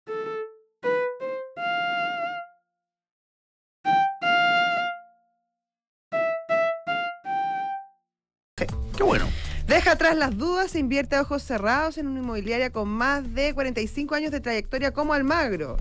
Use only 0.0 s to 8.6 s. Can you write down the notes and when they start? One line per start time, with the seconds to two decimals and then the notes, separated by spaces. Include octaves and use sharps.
0.08 A4
0.84 B4
1.21 C5
1.60 F5
3.85 G5
4.24 F5
6.12 E5
6.50 E5
6.87 F5
7.26 G5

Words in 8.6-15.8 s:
Sí. Qué bueno. Deja atrás las dudas e invierte a ojos cerrados en una inmobiliaria con más de 45 años de trayectoria como Almagro.